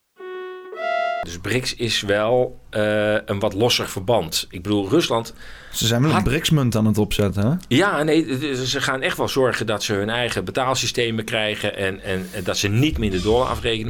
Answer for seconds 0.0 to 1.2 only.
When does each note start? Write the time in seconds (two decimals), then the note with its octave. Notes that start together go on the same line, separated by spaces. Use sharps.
0.18 F#4
0.74 E5 F5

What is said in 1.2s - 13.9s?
Dus BRICS is wel uh, een wat losser verband. Ik bedoel, Rusland... Ze zijn wel een BRICS-munt aan het opzetten, hè? Ja, nee, ze gaan echt wel zorgen dat ze hun eigen betaalsystemen krijgen... en, en, en dat ze niet de dollar afrekenen.